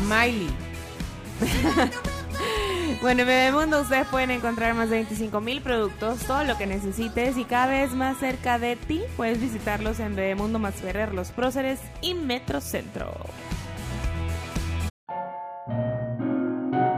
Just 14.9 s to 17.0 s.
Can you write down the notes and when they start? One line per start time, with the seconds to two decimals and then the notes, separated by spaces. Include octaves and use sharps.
15.09 C#5 F5 A5
15.67 C2 A#2 D#5
16.19 C4 D#4 F4 C#5
16.72 C3 F#4 G#4 D#5 F#5 A#5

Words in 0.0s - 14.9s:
Miley. Bueno, en Bebemundo ustedes pueden encontrar más de 25 mil productos, todo lo que necesites y cada vez más cerca de ti. Puedes visitarlos en Bebemundo Más Ferrer, Los Próceres y Metrocentro.